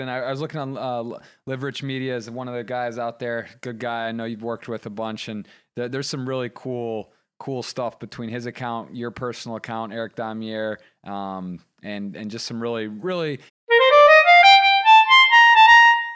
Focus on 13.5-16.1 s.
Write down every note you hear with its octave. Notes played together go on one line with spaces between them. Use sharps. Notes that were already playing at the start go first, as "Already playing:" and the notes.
A#4
C5
D5
D#5
F5
G5
G5
A5
C6
A#5
A5
A#5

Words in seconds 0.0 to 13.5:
And I, I was looking on uh, Live Rich Media as one of the guys out there, good guy. I know you've worked with a bunch, and th- there's some really cool cool stuff between his account, your personal account, Eric Damier, um, and and just some really really